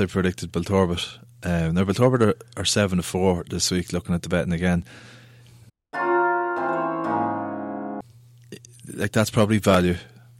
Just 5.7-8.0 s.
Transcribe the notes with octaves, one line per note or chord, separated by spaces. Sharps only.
C#4 F4 F#4 A#4
E3 C4
C5 C#5
G#2 C#3 A#3